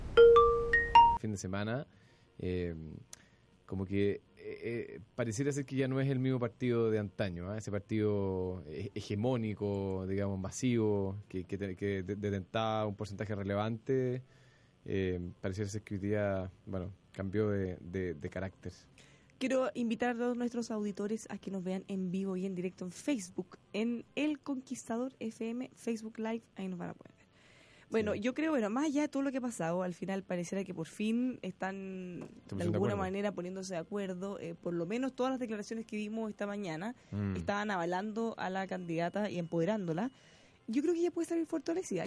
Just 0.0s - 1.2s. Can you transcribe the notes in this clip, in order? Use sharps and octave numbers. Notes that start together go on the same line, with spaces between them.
A#4
D6
A#6
A#5